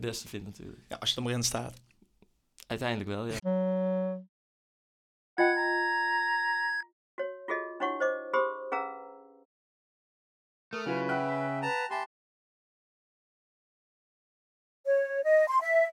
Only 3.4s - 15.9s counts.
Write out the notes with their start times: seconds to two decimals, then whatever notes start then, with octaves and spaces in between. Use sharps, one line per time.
3.45 F#3
5.38 F4 D#5 F#5 G5 G#6
5.57 A#5
7.18 F#4 C#5
7.48 F4 F#4 G#4 A4 D#5
7.80 D4 E4 F#4 C#5 F#5 C#6
8.00 C5 D#5 D6
8.33 G4 G#4 C5 B5 C6 D#6
8.72 C#4 G#4 B4 F5 A#5 E6
10.73 A3 A#4 D#6 F6
10.86 C#3 F#3 E4 F4 B4
11.09 E5 F#5 G5 F#6
11.62 B4 A5 A#5
11.90 G4 E5 G#5 A5 B5 C6
14.85 C#5
15.24 D#5
15.47 C6
15.61 E5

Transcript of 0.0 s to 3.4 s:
beste vindt natuurlijk. Ja, als je er maar in staat. Uiteindelijk wel, ja.